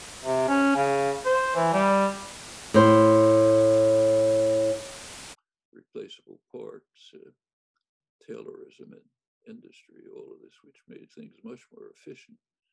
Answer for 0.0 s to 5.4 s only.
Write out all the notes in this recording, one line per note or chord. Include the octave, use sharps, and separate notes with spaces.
C3
C#4
C#3
C5
E3
G3
A2 C5